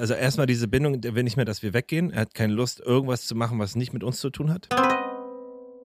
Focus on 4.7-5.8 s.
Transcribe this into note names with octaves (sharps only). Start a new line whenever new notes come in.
B3
C4
B4
D#5